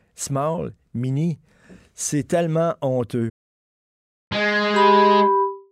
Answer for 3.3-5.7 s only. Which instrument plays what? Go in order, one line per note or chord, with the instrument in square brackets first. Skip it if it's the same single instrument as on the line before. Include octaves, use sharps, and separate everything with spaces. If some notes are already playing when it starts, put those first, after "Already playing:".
[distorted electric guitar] G#3
[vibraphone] G4 B5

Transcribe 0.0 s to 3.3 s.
small, mini. C'est tellement honteux.